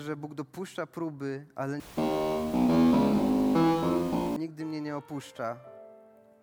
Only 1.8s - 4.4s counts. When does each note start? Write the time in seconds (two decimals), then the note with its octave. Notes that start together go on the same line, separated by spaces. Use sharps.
1.97 D#2
2.53 B1
2.68 E2
2.92 C#2
3.12 G#1
3.55 E3
3.82 F2
4.11 A#1